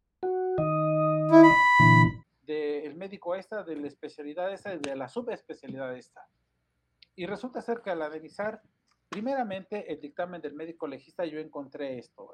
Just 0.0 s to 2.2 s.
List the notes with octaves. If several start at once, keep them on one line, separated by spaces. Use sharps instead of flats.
F#4
D#3 D#5
E4
B5
A#2 D3 E3